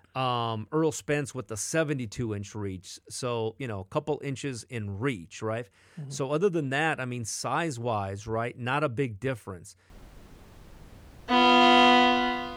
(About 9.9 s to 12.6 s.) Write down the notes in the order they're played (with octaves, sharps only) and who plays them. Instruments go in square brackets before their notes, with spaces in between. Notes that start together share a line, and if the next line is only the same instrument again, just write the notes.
[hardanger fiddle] B3 F4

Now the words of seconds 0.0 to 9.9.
Um, Errol Spence with the 72 inch reach, so you know, a couple inches in reach, right? So other than that, I mean, size wise, right, not a big difference.